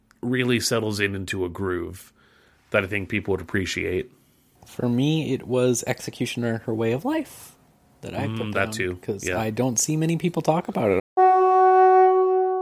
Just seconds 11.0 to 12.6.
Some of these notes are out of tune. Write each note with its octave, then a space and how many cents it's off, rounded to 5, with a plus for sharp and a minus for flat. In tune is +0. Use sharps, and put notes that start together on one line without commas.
F#4 +15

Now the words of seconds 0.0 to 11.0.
really settles in into a groove that i think people would appreciate. For me, it was Executioner Her Way of Life that I put Mm, that too, because yeah. I don't see many people talk about it.